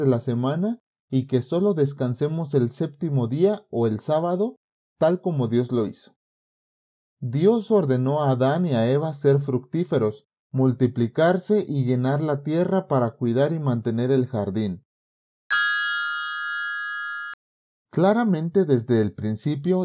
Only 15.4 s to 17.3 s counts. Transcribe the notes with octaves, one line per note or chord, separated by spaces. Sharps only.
D#6 F6 G6 G#6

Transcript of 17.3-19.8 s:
Claramente desde el principio